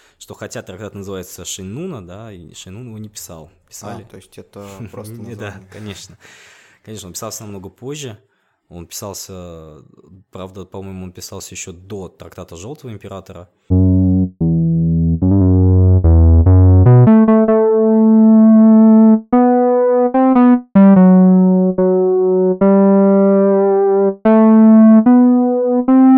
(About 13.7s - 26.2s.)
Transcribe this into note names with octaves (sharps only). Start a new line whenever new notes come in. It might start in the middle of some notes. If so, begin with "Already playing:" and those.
Already playing: F#2
E2
F#2
G2
F#2
E2
F#2
B2
A3
A3
A3
B3
C4
B3
G3
F#3
F#3
G3
A3
B3
C4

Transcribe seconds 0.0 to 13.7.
что хотя трактат называется Шейнуна, да, и Шейнун его не писал. Писали. А, то есть это просто название. Да, конечно. Конечно, он писался намного позже. Он писался, правда, по-моему, он писался еще до трактата Желтого императора